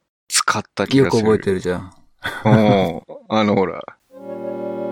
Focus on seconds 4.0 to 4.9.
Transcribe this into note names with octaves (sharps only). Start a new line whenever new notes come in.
A#2 G3 C#4 C5
C#5
C#5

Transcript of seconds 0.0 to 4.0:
使った気がする。よく覚えてるじゃん。うん。あのほら、